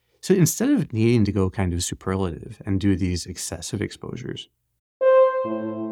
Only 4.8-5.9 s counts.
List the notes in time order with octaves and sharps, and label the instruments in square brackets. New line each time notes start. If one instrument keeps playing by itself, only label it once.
[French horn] C5
A2